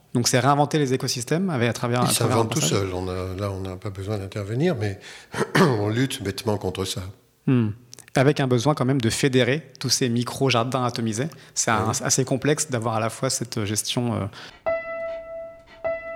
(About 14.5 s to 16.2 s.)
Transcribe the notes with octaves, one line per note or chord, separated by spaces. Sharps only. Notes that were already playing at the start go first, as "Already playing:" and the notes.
E5
E5